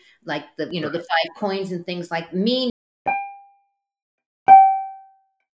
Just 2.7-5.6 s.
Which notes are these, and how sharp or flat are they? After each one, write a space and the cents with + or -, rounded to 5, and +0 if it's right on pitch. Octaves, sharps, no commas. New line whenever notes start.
G5 +30
G5 -20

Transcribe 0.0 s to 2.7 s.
like the, you know, the five coins and things like me,